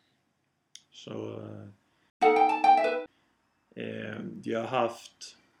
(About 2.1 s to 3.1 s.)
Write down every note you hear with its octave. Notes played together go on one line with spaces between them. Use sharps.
D#4 A4 F#5
G5
A5
G5
E5
B4